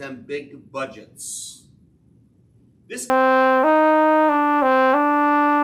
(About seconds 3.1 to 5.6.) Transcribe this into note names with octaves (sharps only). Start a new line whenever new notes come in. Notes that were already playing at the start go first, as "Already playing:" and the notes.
Already playing: C4
D#4
D4
C4
D4